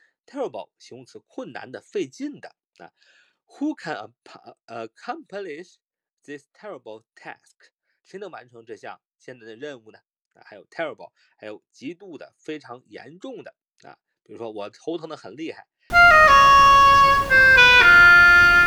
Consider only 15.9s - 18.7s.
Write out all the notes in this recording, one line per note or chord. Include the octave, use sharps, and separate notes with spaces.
F5
D#5
C#5
C5
B4
F4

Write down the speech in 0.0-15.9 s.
terrible 形容词，困难的、费劲的啊。Who can accomplish this terrible task？谁能完成这项艰难的任务呢？啊，还有 terrible，还有极度的、非常严重的啊。比如说，我头疼的很厉害